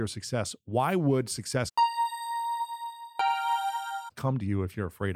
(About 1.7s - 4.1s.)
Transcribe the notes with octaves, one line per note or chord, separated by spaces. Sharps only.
A#5
G5 A#5 F6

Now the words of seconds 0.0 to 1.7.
of success. Why would success